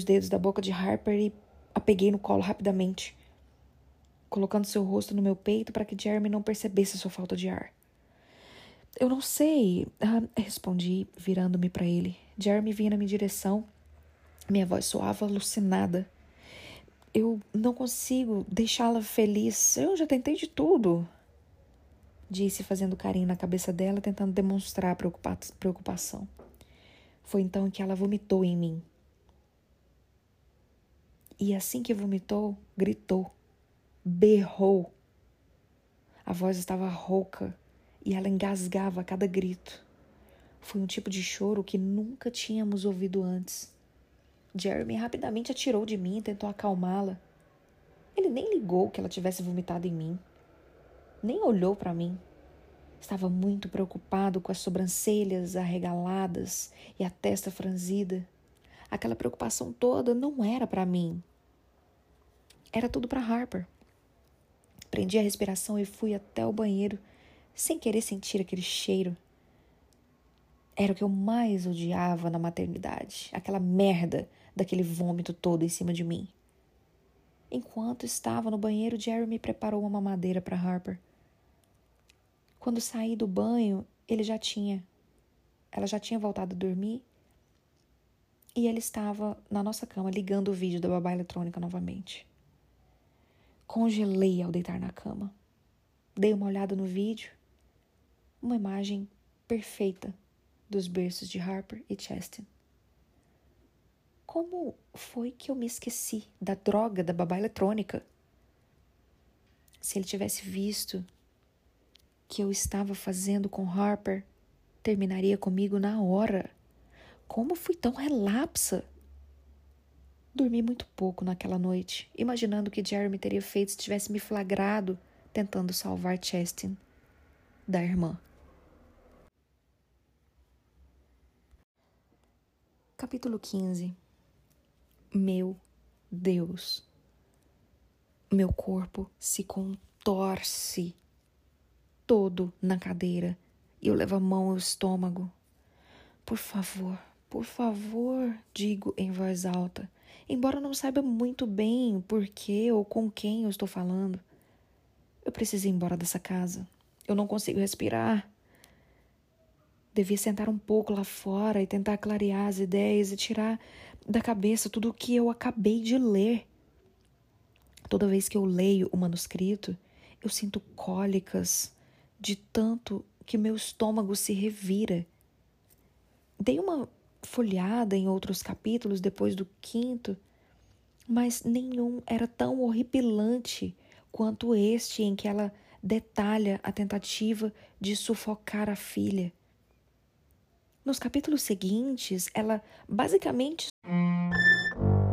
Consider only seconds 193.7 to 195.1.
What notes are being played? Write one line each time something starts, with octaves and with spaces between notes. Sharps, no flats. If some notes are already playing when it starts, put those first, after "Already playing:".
F3
A6
G1